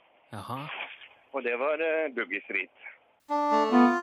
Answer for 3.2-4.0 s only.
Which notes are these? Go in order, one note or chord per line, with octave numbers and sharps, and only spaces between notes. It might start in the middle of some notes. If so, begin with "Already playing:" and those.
D4
A3
B3 F4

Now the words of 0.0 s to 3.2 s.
Jaha. Og det var uh, Boogie Street.